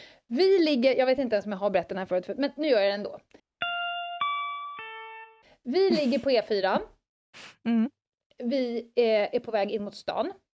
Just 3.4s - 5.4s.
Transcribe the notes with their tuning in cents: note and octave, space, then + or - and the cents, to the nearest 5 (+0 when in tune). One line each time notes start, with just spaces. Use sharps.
F5 +0
D6 -30
A4 +20